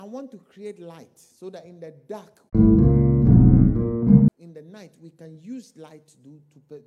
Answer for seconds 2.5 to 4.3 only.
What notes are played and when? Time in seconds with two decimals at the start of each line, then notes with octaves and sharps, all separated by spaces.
2.55 G1 A2
2.77 C#2 A#2
3.25 D1 B1 F2 G#2
3.75 A#2
4.07 D3 F3 G#3 A#3